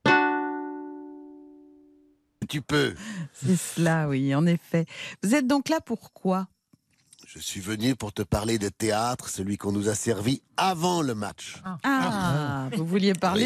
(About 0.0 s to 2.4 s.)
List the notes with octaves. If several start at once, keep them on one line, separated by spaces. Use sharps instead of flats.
D4 F#4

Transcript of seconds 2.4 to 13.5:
tu peux. C'est cela, oui, en effet. Vous êtes donc là pour quoi? Je suis venu pour te parler de théâtre, celui qu'on nous a servi avant le match. Ah, vous vouliez parler